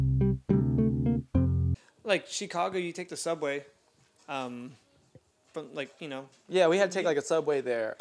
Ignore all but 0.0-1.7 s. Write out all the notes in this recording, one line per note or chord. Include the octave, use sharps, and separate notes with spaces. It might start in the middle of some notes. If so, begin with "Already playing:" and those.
Already playing: C2 C3
G3
D2 C3 G3
A3
A#3
F2 C3 C4